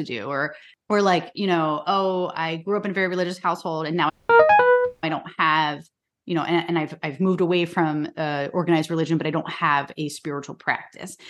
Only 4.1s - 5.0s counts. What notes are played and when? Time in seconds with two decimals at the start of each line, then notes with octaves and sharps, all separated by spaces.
4.29 A#4
4.39 D#5
4.49 G#5
4.59 B4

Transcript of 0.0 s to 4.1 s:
do or or like you know oh I grew up in a very religious household and now